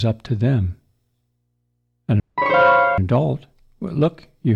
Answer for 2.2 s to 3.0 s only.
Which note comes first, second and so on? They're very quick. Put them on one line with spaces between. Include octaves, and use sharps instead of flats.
B5 C#5 C#6 C5 F5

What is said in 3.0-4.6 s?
adult, well, look, you